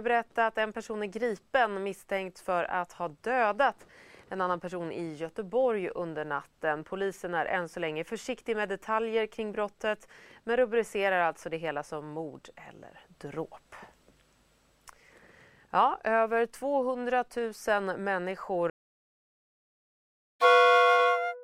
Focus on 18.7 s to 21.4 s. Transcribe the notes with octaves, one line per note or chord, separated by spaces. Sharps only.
B4 F5 C#6